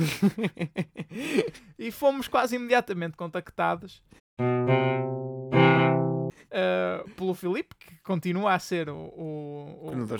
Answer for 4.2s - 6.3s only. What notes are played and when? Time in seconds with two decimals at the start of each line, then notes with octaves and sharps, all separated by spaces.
4.39 B2
4.67 C3
5.53 C3 E3